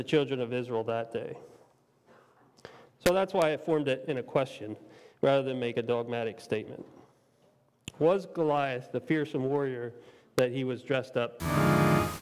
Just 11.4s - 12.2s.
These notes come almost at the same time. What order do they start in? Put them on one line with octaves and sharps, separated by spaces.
E2 D3 D#3 G#2 F3